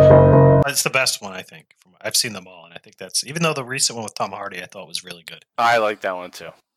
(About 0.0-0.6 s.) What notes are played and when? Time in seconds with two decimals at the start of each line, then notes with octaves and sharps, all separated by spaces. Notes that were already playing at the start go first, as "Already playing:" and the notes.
Already playing: F#1 D#5
0.10 F#1
0.33 F#1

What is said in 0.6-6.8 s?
It's the best one, I think. I've seen them all, and I think that's even though the recent one with Tom Hardy I thought was really good. I like that one too.